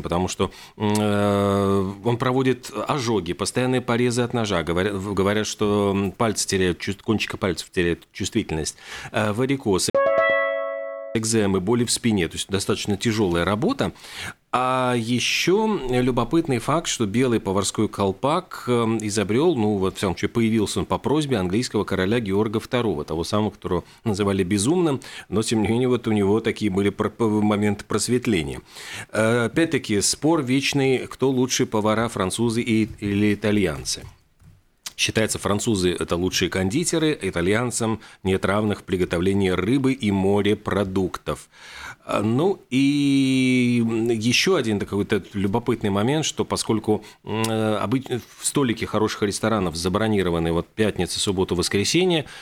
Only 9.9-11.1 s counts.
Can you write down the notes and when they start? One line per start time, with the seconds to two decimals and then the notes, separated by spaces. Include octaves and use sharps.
9.95 C#5
10.06 E5
10.18 E5
10.30 C#5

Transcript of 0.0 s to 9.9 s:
потому что он проводит ожоги, постоянные порезы порезы от ножа. Говорят, говорят что пальцы теряют, кончика пальцев теряют чувствительность. Э, варикоз,